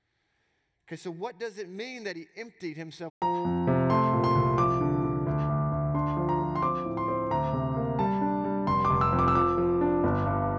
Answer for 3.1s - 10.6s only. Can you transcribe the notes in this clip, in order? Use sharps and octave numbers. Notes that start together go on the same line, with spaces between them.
F3 A#5
F2
C3
A3 C6
A#2
C6
C2
F3 D6
D3
D3
D2
D2
D2
D4 C6
F3
A#5
F3
C6
C4 D6
A2
C6
C4
D2 A#5
C3
A#3
G3 A5
D4
G3
F1 C6
D6
F1
E6
F2
D6
E6
F3 D6
F3
D4
G1
G2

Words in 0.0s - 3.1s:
Okay, so what does it mean that he emptied himself?